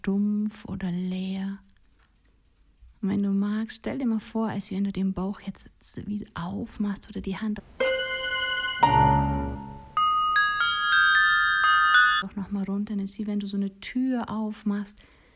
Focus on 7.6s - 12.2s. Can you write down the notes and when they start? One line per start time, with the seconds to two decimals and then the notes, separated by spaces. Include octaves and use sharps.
7.80 C5 C6 F#6
8.83 C#2 A#2 C#3 D4 A#5
9.97 D#6
10.36 G#6
10.60 F6
10.92 G6
11.15 A6
11.64 D#6
11.94 F#6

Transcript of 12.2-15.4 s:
auch noch mal runternimmst, wie wenn du so eine Tür aufmachst